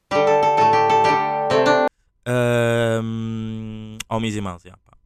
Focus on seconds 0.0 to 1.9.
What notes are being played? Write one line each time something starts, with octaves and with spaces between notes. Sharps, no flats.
D3 G3 G4
A4
A4
A2 A3 A4
G4
A4
D3 G3 G4
C3 A3 C4
D4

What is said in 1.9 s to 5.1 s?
um, ao Miss Miles. yeah.